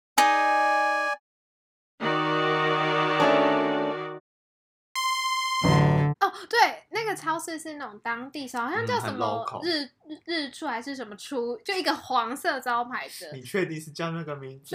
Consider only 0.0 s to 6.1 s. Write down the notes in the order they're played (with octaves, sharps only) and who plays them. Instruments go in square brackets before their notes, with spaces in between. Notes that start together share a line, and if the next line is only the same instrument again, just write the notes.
[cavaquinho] D#4 G#4 [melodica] D5 G#5
[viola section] D#3 F#4 D5
[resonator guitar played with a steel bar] A3 C#4 D4
[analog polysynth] C6
[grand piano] A1 F#2 [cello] D3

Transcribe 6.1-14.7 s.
哦，对，那个超市是那种当地超，好像叫什么日、嗯、日出还是什么出，就一个黄色招牌的。你确定是叫那个名字？